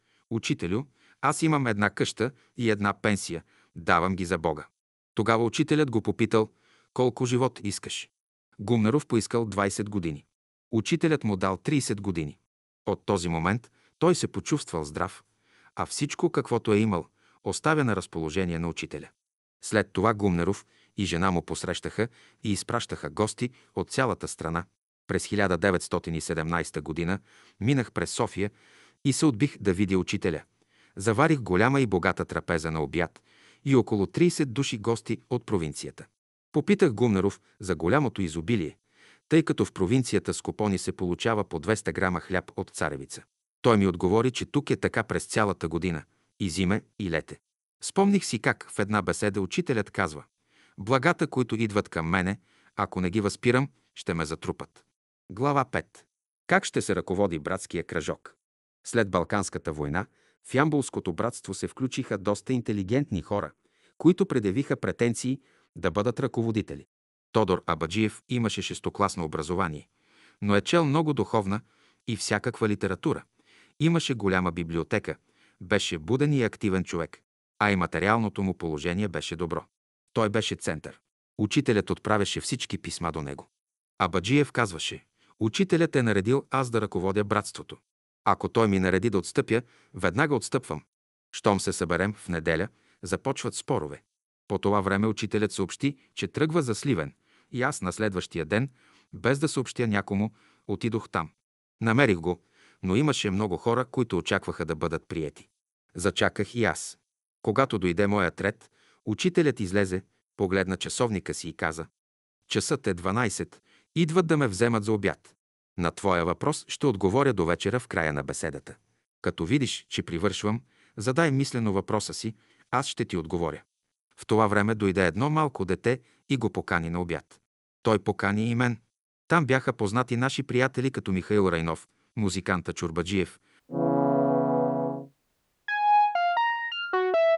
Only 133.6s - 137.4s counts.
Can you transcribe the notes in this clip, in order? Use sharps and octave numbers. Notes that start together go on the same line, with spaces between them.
C#3 E3 B3
G#5
F5
A#5
F6
F#4
E5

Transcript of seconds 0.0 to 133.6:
учителю, аз имам една къща и една пенсия, давам ги за Бога. Тогава учителят го попитал, колко живот искаш. Гумнеров поискал 20 години. Учителят му дал 30 години. От този момент той се почувствал здрав, а всичко, каквото е имал, оставя на разположение на учителя. След това Гумнеров и жена му посрещаха и изпращаха гости от цялата страна. През 1917 година минах през София и се отбих да видя учителя. Заварих голяма и богата трапеза на обяд и около 30 души гости от провинцията. Попитах Гумнеров за голямото изобилие, тъй като в провинцията с купони се получава по 200 грама хляб от царевица. Той ми отговори, че тук е така през цялата година, и зиме, и лете. Спомних си как в една беседа учителят казва «Благата, които идват към мене, ако не ги възпирам, ще ме затрупат». Глава 5. Как ще се ръководи братския кръжок? След Балканската война в Ямбулското братство се включиха доста интелигентни хора, които предявиха претенции да бъдат ръководители. Тодор Абаджиев имаше шестокласно образование, но е чел много духовна и всякаква литература. Имаше голяма библиотека, беше буден и активен човек, а и материалното му положение беше добро. Той беше център. Учителят отправяше всички писма до него. Абаджиев казваше, учителят е наредил аз да ръководя братството. Ако той ми нареди да отстъпя, веднага отстъпвам. Щом се съберем в неделя, започват спорове. По това време учителят съобщи, че тръгва за Сливен и аз на следващия ден, без да съобщя някому, отидох там. Намерих го, но имаше много хора, които очакваха да бъдат приети. Зачаках и аз. Когато дойде моят ред, учителят излезе, погледна часовника си и каза «Часът е 12, идват да ме вземат за обяд. На твоя въпрос ще отговоря до вечера в края на беседата. Като видиш, че привършвам, задай мислено въпроса си, аз ще ти отговоря. В това време дойде едно малко дете и го покани на обяд. Той покани и мен. Там бяха познати наши приятели като Михаил Райнов, музиканта Чурбаджиев,